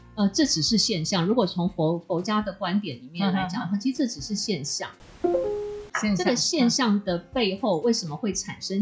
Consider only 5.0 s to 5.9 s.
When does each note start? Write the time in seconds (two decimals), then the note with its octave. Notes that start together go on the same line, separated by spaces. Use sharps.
5.24 F4
5.34 C5
5.44 G#4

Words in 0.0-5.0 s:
呃，这只是现象。如果从佛佛家的观点里面来讲的话，其实这只是现象。